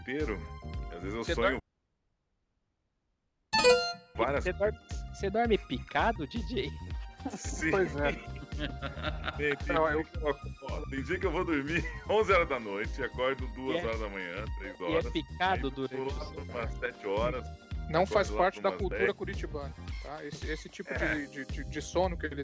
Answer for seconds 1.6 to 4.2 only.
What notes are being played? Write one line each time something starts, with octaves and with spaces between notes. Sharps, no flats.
A5
D#4
B4
F5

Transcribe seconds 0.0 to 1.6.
inteiro, às vezes eu Você sonho